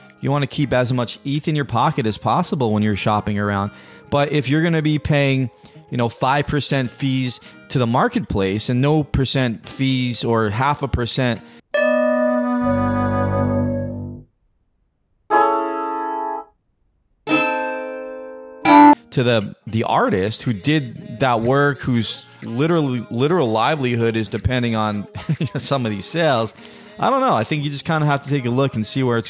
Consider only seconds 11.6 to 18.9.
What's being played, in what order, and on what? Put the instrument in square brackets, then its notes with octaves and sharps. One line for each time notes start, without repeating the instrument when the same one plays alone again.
[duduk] B3 [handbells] D5 [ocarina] D#5
[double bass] G1 [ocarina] C#5
[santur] C#4 E4 G#4 A4
[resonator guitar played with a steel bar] C4 D#4 A4
[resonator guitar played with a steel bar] G2 E4 G5 [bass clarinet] D4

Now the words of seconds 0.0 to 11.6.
you want to keep as much ETH in your pocket as possible when you're shopping around but if you're going to be paying you know 5% fees to the marketplace and no percent fees or half a percent